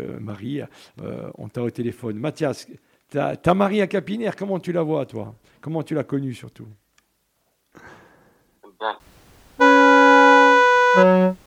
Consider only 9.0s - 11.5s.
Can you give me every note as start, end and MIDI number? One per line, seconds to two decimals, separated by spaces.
9.60 10.56 61
9.60 11.02 71
10.96 11.25 54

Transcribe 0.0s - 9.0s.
euh, Marie, on t'a au téléphone. Mathias, ta, ta Maria Capinaire, comment tu la vois, toi? Comment tu l'as connue, surtout? Ben,